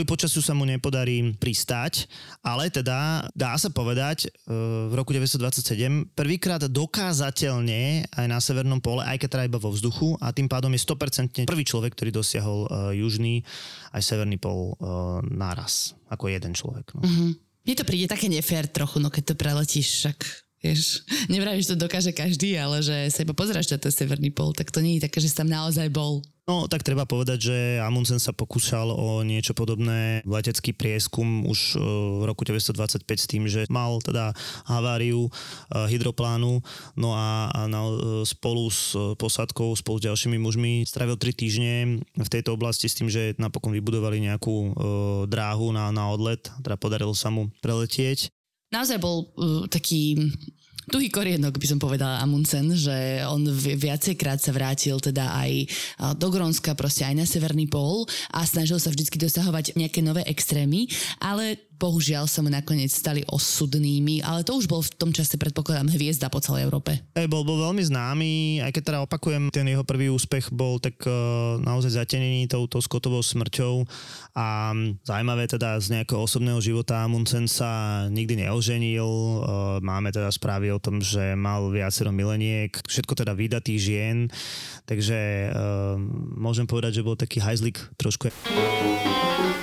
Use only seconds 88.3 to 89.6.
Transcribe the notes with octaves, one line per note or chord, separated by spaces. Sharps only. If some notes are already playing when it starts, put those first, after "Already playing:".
G#3 A#3
A2 A3 B3
G#2 G#3
G2 G3 C4
F3
C#4
F#3
D4